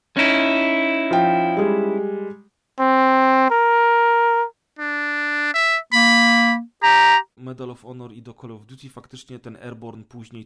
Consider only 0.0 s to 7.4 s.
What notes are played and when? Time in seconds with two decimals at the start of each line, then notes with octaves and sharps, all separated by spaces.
0.17 C#4 D#4 E4
1.11 F3 G5
1.57 G3 G#3
2.80 C4
3.51 A#4
4.79 D4
5.54 E5
5.93 A#3 B5
6.83 G4 A#5